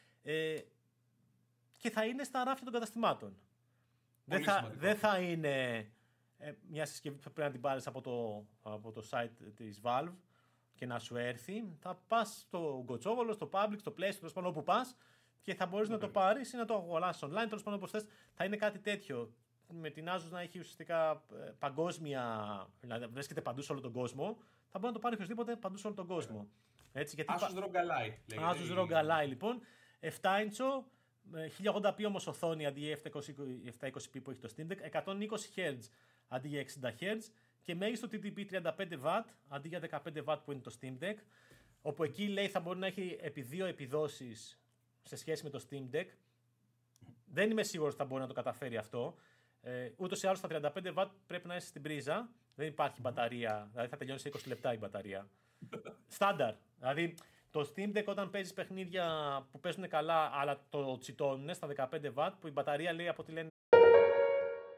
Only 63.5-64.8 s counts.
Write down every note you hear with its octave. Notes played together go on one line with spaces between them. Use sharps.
A#4
A#4
C#5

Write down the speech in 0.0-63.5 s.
Ε, και θα είναι στα ράφια των καταστημάτων. Δεν θα, δεν θα είναι ε, μια συσκευή που πρέπει να την πάρεις από το, από το site της Valve και να σου έρθει. Θα πας στο Γκοτσόβολο, στο Public, στο Play, στο πάνω όπου πας και θα μπορείς να το πάρεις ή να το αγοράσει online. Τέλος πάντων, όπως θες, θα είναι κάτι τέτοιο. Με την Asus να έχει ουσιαστικά ε, παγκόσμια. Δηλαδή βρίσκεται παντού σε όλο τον κόσμο. Θα μπορεί να το πάρει οποιοδήποτε παντού σε όλο τον κόσμο. Έτσι, γιατί Asus ROG Ally. Asus ROG Ally, λοιπόν. 7 inch 1080p όμως οθόνη αντί για 720p που έχει το Steam Deck, 120 Hz αντί για 60 Hz και μέγιστο TDP 35W αντί για 15W που είναι το Steam Deck. Όπου εκεί λέει θα μπορεί να έχει επί δύο επιδόσεις σε σχέση με το Steam Deck. Δεν είμαι σίγουρος ότι θα μπορεί να το καταφέρει αυτό. Ε, Ούτως ή άλλως στα 35W πρέπει να είσαι στην πρίζα. Δεν υπάρχει μπαταρία. Δηλαδή θα τελειώσει σε 20 λεπτά η battery Στάνταρ. Δηλαδή το Steam Deck όταν παίζεις παιχνίδια που παίζουν καλά, αλλά το τσιτώνουν στα 15W, που η μπαταρία λέει από ό,τι λένε